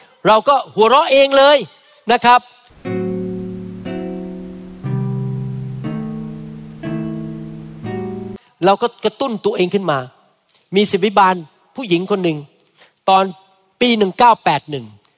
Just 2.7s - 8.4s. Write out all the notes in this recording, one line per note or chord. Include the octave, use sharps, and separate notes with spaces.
A2 F#3 C4 F#4
F#3 C4 E4
C3 D#3 G3
D#3 A3 D#4
D#3 A3 E4
A2 G3 D#4 F#4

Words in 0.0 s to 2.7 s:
เราก็หัวเราะเองเลยนะครับ